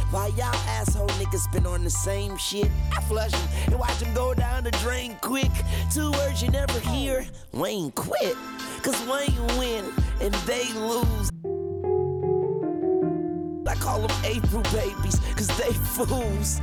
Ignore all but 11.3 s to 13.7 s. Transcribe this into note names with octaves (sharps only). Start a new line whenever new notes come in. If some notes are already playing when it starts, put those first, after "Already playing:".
Already playing: E3
F#2 F4 G4
F#2
F#4 G#4
C#3
E3 F#4 G#4
G4 A4
E3
D#4 F4
F2
E4 F#4
E3 D#4 F4
F2